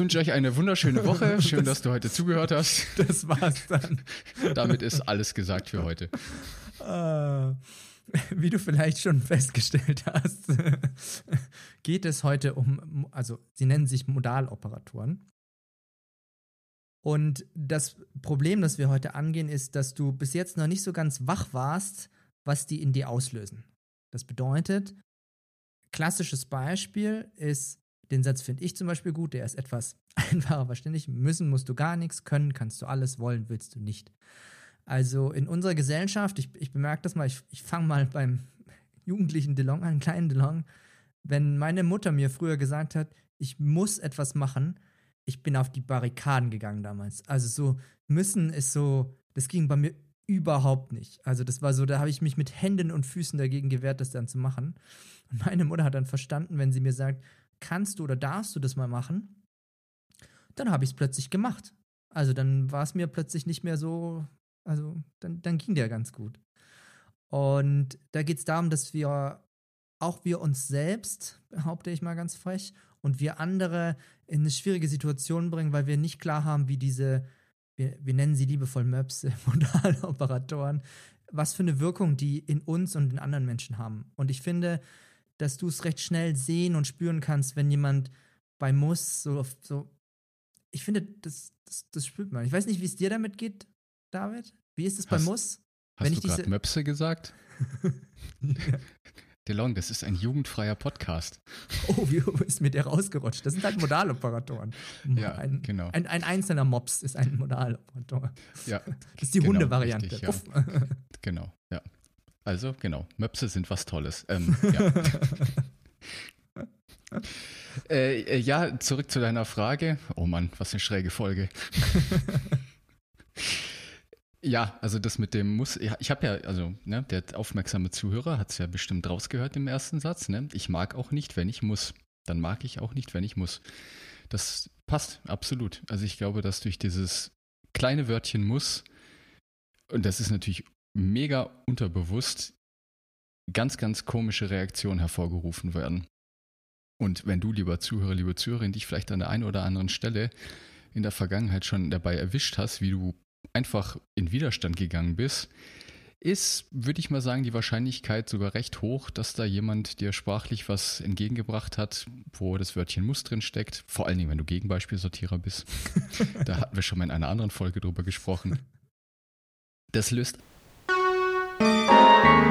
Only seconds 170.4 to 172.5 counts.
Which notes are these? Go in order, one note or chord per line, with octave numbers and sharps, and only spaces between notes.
F#4
A3 D#5 D6
G#3 A3 C4 F#4 C#5 A#5
D#2 C#6 B6